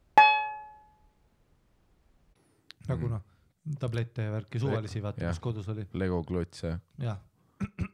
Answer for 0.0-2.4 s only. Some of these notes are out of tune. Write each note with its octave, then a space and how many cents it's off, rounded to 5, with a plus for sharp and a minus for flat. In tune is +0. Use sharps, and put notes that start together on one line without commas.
G#5 +45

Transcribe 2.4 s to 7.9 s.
nagu noh, tablette ja värki, suvalisi vaata, mis kodus oli, Lego klotse, jah.